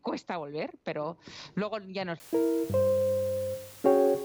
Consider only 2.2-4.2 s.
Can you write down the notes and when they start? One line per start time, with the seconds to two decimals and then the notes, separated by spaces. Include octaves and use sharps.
2.33 E4 A#4
2.70 G2 C5
3.84 C#4 F#4 G#4 C#5 G5